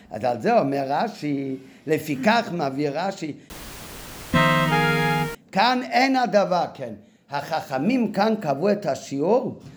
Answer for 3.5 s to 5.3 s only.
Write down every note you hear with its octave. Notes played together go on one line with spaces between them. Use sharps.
D#3 F3 B3 D#4 C5 E5
G#4 A#4 F5 G#5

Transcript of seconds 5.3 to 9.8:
כאן אין הדבר כן. החכמים כאן קבעו את השיעור